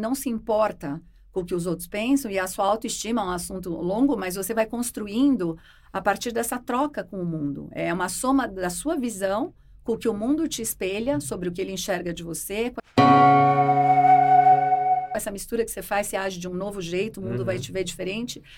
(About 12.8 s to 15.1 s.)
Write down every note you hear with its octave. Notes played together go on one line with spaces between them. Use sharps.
C#3 F#5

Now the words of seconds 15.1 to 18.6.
essa mistura que você faz, você age de um novo jeito, o mundo uhum. vai te ver diferente,